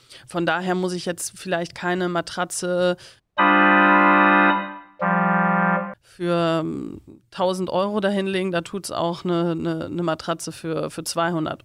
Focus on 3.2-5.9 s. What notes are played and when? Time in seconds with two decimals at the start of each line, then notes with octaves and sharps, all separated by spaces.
3.38 G3 D4 F4 C5 B5 D#6
5.01 F3 G3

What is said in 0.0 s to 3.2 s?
Von daher muss ich jetzt vielleicht keine Matratze